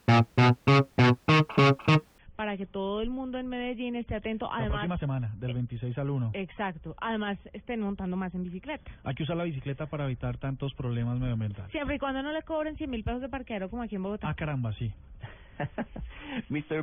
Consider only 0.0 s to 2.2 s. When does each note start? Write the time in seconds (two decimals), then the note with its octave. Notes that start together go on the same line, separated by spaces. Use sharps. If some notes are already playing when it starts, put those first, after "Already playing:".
0.09 A#2
0.38 B2
0.68 C#3
0.99 B2
1.29 D#3
1.59 C#3
1.88 D#3